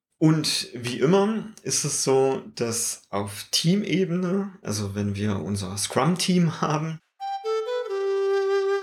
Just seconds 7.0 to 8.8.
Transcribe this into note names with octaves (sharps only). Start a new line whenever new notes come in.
G5
A4
B4
A4
G4